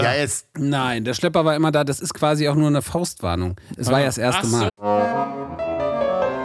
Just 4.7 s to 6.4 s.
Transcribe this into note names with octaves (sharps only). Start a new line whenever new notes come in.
G#2
A#3
C#3
C#3
E2
E2 E5
C#3
D5
A#3
C#5
F#3
C3 C5